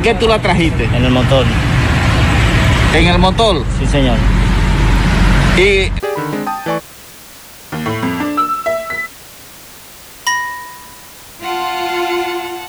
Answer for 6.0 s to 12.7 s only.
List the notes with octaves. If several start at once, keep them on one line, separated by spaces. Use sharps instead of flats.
G4 G#4 D5
D3 D#3 B5
G#3 C4 D4
G5 A5 D#6
E3 A3 D5 G#5 C#6
D#2
A2
F2
D4
E6
E5
B6
B5 A#6
F4 F#5 A5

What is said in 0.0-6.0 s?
qué tú la trajiste? En el motor. ¿En el motor? Sí, señor. Y,